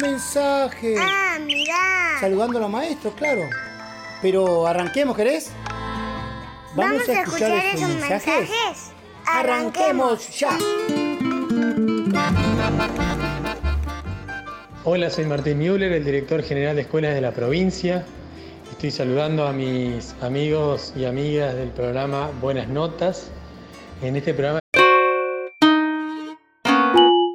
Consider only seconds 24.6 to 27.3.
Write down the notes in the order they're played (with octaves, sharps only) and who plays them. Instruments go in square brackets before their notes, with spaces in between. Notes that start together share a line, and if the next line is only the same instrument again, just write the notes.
[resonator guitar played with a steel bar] F#4 C5 D5 [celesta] D7
[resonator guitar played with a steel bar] D#4
A#3 B3 C#4
[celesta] F4 G#5 F#7